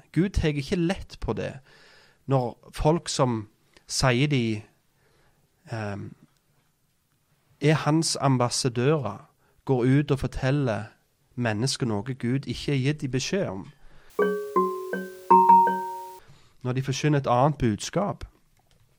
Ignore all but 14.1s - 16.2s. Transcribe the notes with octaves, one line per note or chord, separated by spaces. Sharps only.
G#4 C#5
F#4
C#5
F#4 A#5
A#5
C#5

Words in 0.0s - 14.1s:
Gud tar ikke lett på det når folk som sier de er hans ambassadører, går ut og forteller mennesker noe Gud ikke har gitt dem beskjed om,